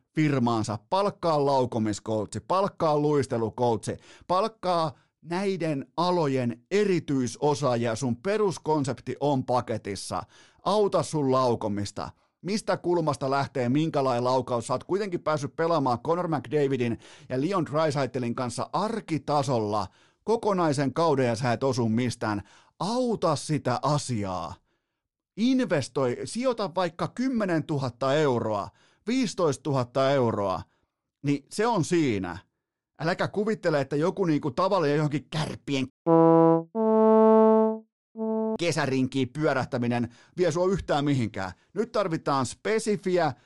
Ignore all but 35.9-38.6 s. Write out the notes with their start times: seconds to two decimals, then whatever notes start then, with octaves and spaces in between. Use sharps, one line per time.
36.07 E3
36.76 A3
38.17 A3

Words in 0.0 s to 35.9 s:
firmaansa, palkkaa laukomiskoutsi, palkkaa luistelukoutsi, palkkaa näiden alojen erityisosaajia, sun peruskonsepti on paketissa, auta sun laukomista, mistä kulmasta lähtee, minkälainen laukaus, sä oot kuitenkin päässyt pelaamaan Conor McDavidin ja Leon Dreisaitelin kanssa arkitasolla kokonaisen kauden ja sä et osu mistään, auta sitä asiaa, investoi, sijoita vaikka 10 000 euroa, 15 000 euroa, niin se on siinä. Äläkä kuvittele, että joku niinku tavallinen johonkin kärppien